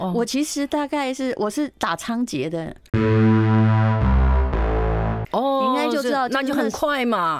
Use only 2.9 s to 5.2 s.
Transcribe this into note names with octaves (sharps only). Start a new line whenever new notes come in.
A2
C2
A1